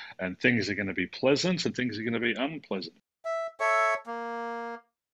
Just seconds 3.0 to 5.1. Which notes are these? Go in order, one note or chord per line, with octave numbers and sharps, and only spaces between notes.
E5
A4 C#5 E5 C#6
A#3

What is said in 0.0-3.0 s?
and things are going to be pleasant and things are going to be unpleasant.